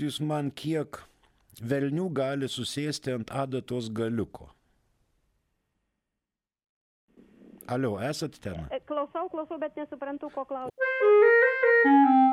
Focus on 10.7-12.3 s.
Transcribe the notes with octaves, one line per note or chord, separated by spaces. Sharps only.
C5
G#4
A#4
C5
A#4
C#4
C4